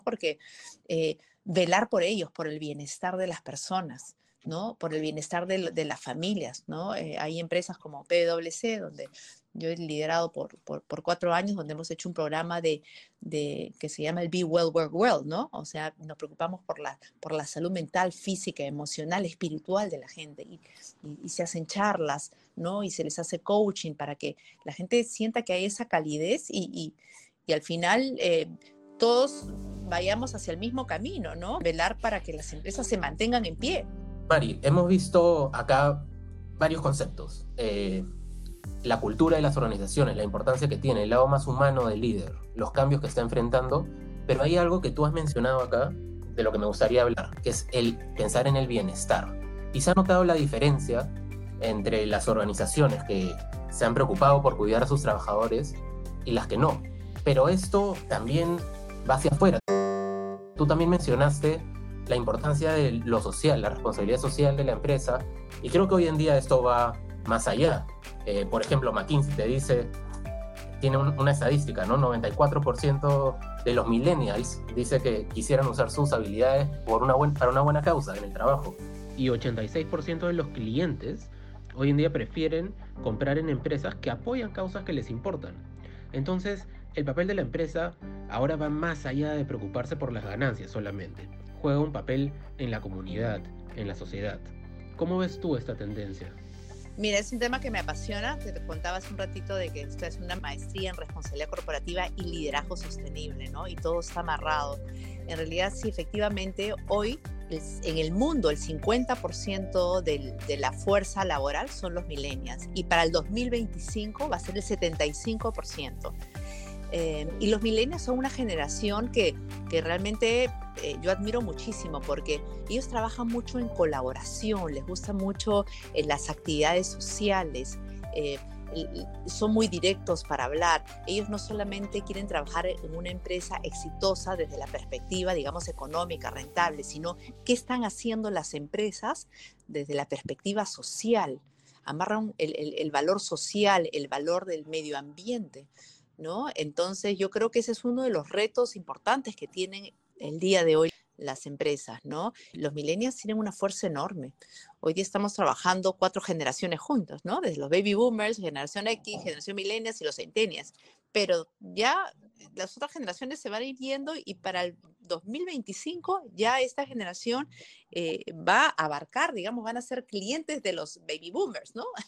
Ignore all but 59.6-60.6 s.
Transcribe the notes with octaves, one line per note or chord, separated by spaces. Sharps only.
G2